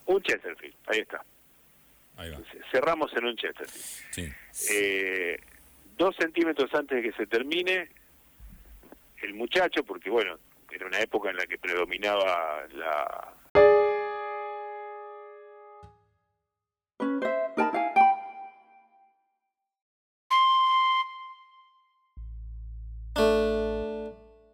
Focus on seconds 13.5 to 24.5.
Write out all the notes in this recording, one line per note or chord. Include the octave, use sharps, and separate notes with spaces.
G#4 D5
C#4 B4
C5 E5
D#4 A#4 A5 B5
E4 F5 G#5
G5 B5
C6
A1
A3 D4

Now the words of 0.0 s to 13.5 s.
un Chesterfield, ahí está. Ahí va. C- Cerramos en un Chesterfield. Sí. Eh, dos centímetros antes de que se termine, el muchacho, porque bueno, era una época en la que predominaba la,